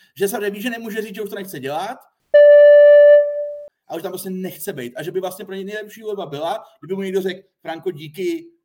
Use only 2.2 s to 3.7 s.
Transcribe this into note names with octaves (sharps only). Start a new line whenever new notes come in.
D5